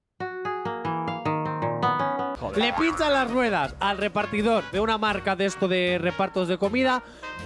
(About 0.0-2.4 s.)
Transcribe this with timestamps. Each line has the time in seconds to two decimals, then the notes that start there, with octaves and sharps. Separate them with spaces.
0.20 F#4
0.45 G#4
0.65 A#3
0.85 E3
1.08 F5
1.25 D#3
1.45 C4
1.62 A#2
1.83 B3
1.99 C#4
2.19 B3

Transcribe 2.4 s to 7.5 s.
Joder. Le pinchan las ruedas al repartidor de una marca de esto de repartos de comida